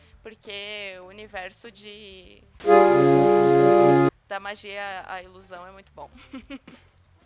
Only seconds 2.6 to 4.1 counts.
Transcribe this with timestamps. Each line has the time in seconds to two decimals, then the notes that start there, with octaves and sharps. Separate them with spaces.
2.67 G3 F4 G#4
2.89 C#3
3.12 G3
3.34 C#3
3.56 G3
3.78 C#3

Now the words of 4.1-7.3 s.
da magia a ilusão é muito bom.